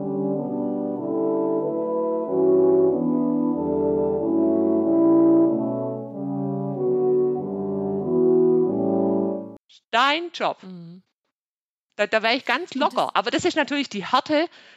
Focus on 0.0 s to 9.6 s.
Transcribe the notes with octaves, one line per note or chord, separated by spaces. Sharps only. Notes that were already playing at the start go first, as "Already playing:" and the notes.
Already playing: D3 G3 C#4
B2 G3 B3 D4
D3 G3 C#4 E4 A4
F#3 A3 E4 B4
G2 E3 G3 C#4 F#4
E3 B3 D4
E2 D3 G3 D4 A4
G2 F#3 A3 C#4 E4
C#3 G3 C#4 E4 A4
B2 A3 C#4
C#3 G3 C#4
D3 F#3 B3 F#4
F#2 D3 G3
E3 B3 F#4
A2 G3 C#4